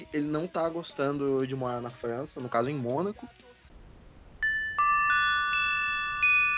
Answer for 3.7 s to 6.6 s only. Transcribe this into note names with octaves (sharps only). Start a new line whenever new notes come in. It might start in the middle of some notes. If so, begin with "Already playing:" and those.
A6
D6
F#6
E7
D#7